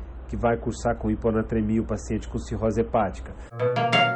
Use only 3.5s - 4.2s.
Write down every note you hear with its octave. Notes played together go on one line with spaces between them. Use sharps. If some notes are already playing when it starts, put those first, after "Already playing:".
Already playing: A#2
B2
A#3
F#3 F5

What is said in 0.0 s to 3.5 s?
que, que vai cursar com hiponatremia o paciente com cirrose hepática?